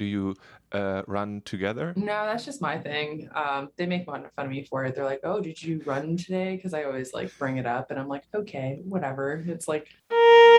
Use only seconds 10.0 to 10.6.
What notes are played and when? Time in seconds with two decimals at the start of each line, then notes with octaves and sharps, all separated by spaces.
10.15 A#4